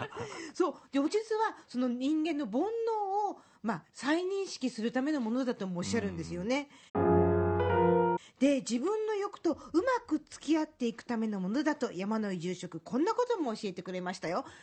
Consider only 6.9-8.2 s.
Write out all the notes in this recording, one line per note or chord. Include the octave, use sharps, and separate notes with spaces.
F#2 F3 G#4
B4
F3 A#4